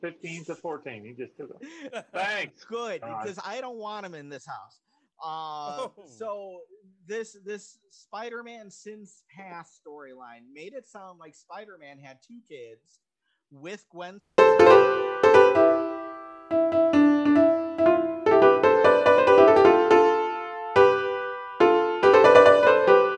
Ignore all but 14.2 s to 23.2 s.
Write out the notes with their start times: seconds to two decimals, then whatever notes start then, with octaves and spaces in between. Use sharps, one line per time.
14.38 A4 C5
14.59 F4 A4
14.66 C5
14.70 G4 B4
15.23 A4 C5
15.34 G4 B4
15.55 E4 G4
16.51 E4
16.72 E4
16.93 D4
17.25 D4
17.35 E4
17.78 E4
17.86 F4
17.94 E4
18.26 A4
18.31 E4 G4
18.42 G4 B4
18.63 A4 C5
18.84 B4 D5
19.06 B4 D5
19.18 C5
19.27 G4 B4
19.38 E4 G4
19.48 A4
19.56 G4
19.65 F4 A4
19.91 F4 A4
20.76 G4 B4
21.60 F4 A4
22.03 G4 B4
22.13 A4 C5
22.24 B4 D5
22.35 B4 D5
22.45 B4 D5
22.63 B4
22.67 A4 C5
22.87 G4 B4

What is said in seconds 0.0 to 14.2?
15 to 14. He just took it. Thanks. good God. because I don't want him in this house. Uh, Oh. So this this Spider-Man Sins Past storyline made it sound like Spider-Man had two kids with Gwen